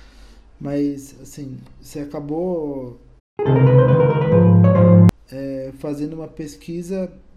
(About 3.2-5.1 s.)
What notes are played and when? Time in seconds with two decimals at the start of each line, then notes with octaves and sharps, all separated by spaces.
3.39 G#4
3.45 C#2 C3 D#3 A4
3.56 A#4
3.67 B4
3.78 C5
3.88 C#2 C3 D#3 B4
4.00 A#4
4.10 A#4
4.21 B4
4.32 G#2 F3
4.64 C#5
4.75 G#2 F3 C5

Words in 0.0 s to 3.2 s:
mas, assim, você acabou